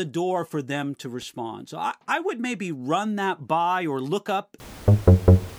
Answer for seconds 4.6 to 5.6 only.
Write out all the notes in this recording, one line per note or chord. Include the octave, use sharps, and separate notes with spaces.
G#2
F#2
F#2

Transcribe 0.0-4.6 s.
the door for them to respond. So I, I would maybe run that by or look up